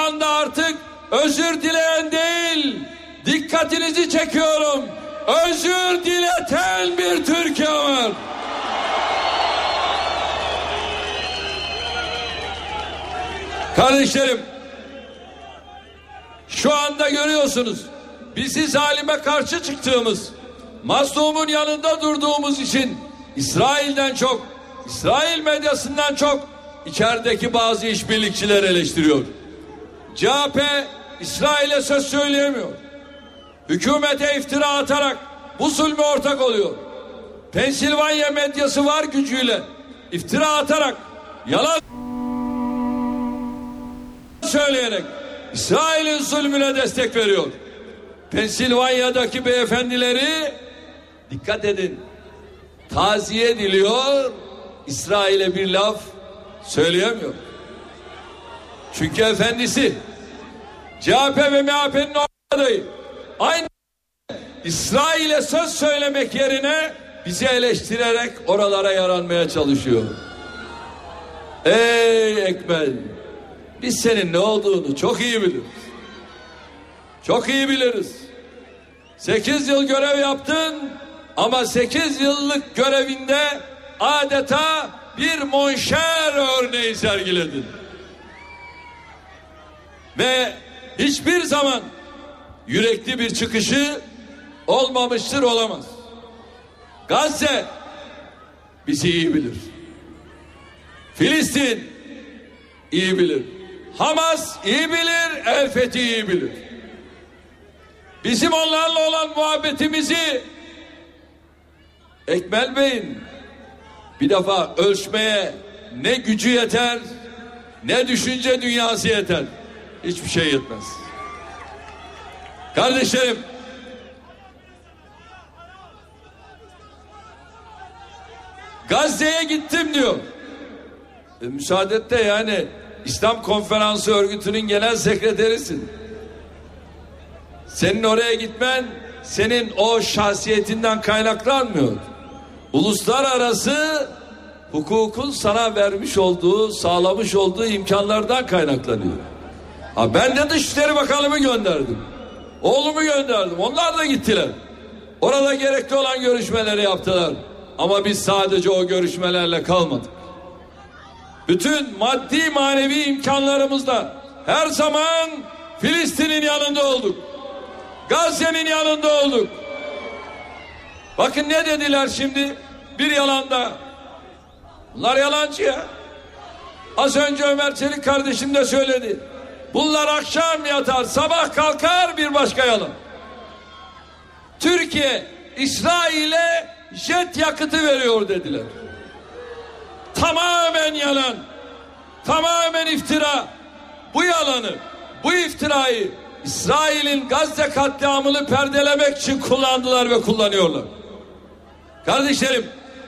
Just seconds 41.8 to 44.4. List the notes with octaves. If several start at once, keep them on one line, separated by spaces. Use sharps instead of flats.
B3 D4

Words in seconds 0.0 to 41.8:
anda artık özür dileyen değil, dikkatinizi çekiyorum. Özür dileten bir Türkiye var. Kardeşlerim, şu anda görüyorsunuz bizi zalime karşı çıktığımız, mazlumun yanında durduğumuz için İsrail'den çok, İsrail medyasından çok içerideki bazı işbirlikçiler eleştiriyor. CHP İsrail'e söz söyleyemiyor. Hükümete iftira atarak bu zulme ortak oluyor. Pensilvanya medyası var gücüyle iftira atarak, yalan